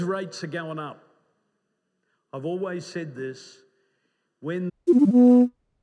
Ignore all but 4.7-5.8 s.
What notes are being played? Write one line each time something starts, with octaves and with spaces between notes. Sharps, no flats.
F4
B3
D4
G3
B3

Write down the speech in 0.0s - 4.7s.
rates are going up. I've always said this when